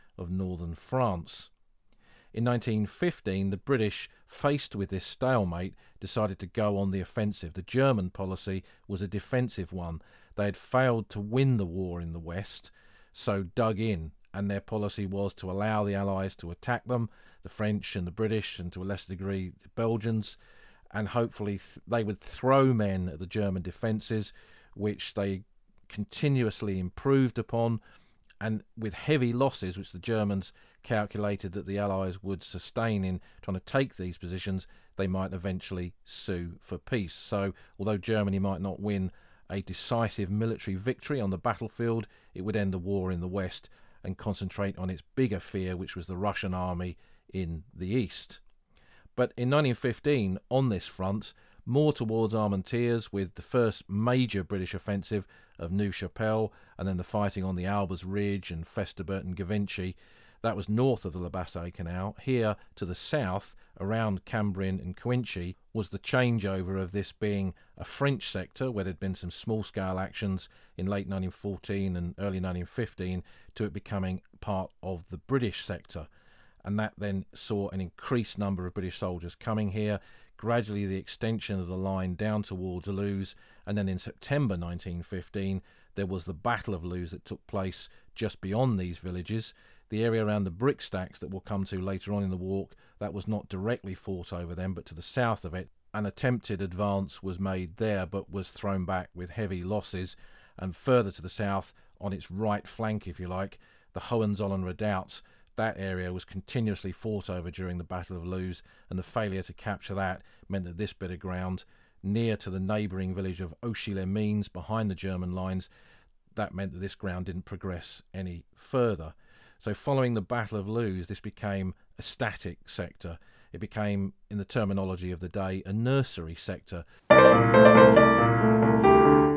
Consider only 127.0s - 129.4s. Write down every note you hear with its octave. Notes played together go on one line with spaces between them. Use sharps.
C2 D5
C5
D5
A#2
A3 C5
D5
C2 C5
C2 D5
A#2
A3
C2
D2 G4
D3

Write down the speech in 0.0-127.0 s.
of northern France. In 1915, the British, faced with this stalemate, decided to go on the offensive. The German policy was a defensive one. They had failed to win the war in the West, so dug in, and their policy was to allow the Allies to attack them, the French and the British, and to a lesser degree the Belgians, and hopefully th- they would throw men at the German defences, which they continuously improved upon and with heavy losses, which the Germans calculated that the Allies would sustain in trying to take these positions, they might eventually sue for peace. So, although Germany might not win a decisive military victory on the battlefield, it would end the war in the West and concentrate on its bigger fear, which was the Russian army in the East. But in 1915, on this front, more towards Armentières with the first major British offensive of Neuve Chapelle and then the fighting on the Aubers Ridge and Festubert and Givenchy. That was north of the La Bassée Canal. Here to the south, around Cambrin and Cuinchy, was the changeover of this being a French sector where there'd been some small scale actions in late 1914 and early 1915 to it becoming part of the British sector and that then saw an increased number of British soldiers coming here, gradually the extension of the line down towards Loos, and then in September 1915 there was the Battle of Loos that took place just beyond these villages. The area around the brick stacks that we'll come to later on in the walk, that was not directly fought over them, but to the south of it. An attempted advance was made there, but was thrown back with heavy losses. And further to the south, on its right flank, if you like, the Hohenzollern redoubts that area was continuously fought over during the Battle of Loos, and the failure to capture that meant that this bit of ground, near to the neighbouring village of Auchy-les-Mines, behind the German lines, that meant that this ground didn't progress any further. So, following the Battle of Loos, this became a static sector. It became, in the terminology of the day, a nursery sector